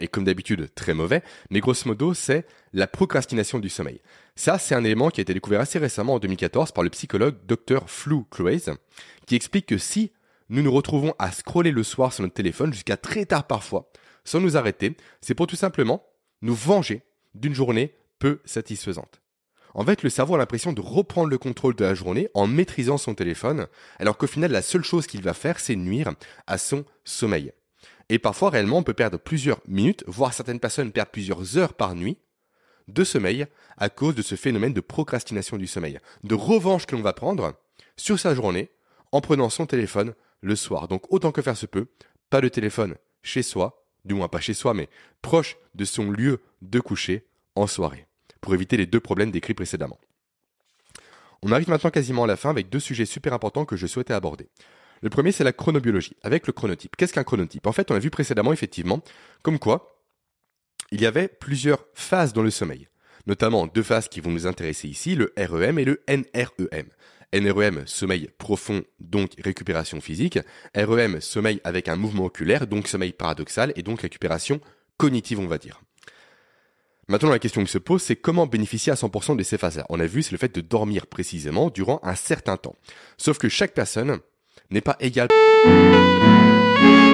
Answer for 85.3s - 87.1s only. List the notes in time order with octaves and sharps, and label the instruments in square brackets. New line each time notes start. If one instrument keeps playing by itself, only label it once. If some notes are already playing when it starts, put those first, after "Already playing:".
Already playing: [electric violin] A4
[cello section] F#2 E3 B3
[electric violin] B4
[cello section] A2 F#3 B3 E4 [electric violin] B4
[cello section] F#3 A3 C#4 G#4 [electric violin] C#5